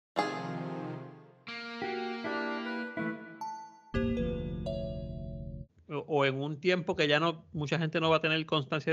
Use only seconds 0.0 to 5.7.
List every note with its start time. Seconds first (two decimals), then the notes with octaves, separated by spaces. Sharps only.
0.16 C3 D#3 F3 A3 F4 G#4
1.48 A#3
1.82 F#4 G4
2.24 D4 E4 G4
2.65 B4
2.97 E3 A3 E4 B4
3.41 A5
3.94 E1 A1 G2 A#3 G4 C5
4.17 F1 D2 F3 B4
4.66 C#5 E5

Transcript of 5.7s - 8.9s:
o, o en un tiempo que ya no mucha gente no va a tener constancia